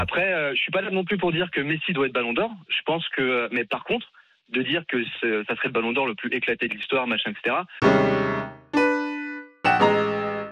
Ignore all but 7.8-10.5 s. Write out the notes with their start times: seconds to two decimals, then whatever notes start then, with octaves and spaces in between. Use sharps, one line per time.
7.82 D#2 C3 G3 G#3 C#4
8.73 D4 B4
9.65 A#1 F#5 G5 E7
9.80 A1 G#3 A#5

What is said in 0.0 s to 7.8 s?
Après, euh, je suis pas là non plus pour dire que Messi doit être Ballon d'Or. Je pense que, mais par contre, de dire que ça serait le Ballon d'Or le plus éclaté de l'histoire, machin, etc.